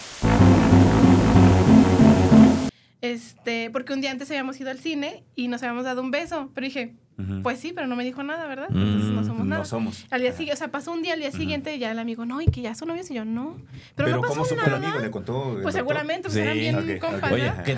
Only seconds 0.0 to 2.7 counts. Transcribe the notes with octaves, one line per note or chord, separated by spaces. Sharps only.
A1
G2 F#3 C4
A1
G2 F#3 C4
A1
G2 F#3 C4
A1
G2 F#3 C4
F#2
D3 A3 C4
F#2
D3 A3 C4
F#2
D3 A3 C4